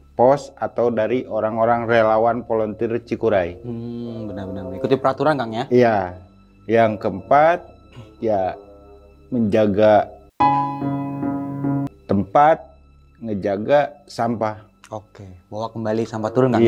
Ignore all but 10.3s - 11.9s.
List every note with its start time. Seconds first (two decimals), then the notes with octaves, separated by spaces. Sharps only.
10.40 C#3 G#5 B5
10.81 C#3
11.22 C#3
11.64 C#3